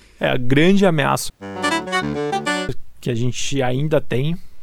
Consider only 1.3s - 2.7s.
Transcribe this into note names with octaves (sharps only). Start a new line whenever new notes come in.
G2
F#3
D4
D2 E4
F#3
F#4
D2
D3
D2 G4
F#3 D4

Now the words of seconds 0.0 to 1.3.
É, a grande ameaça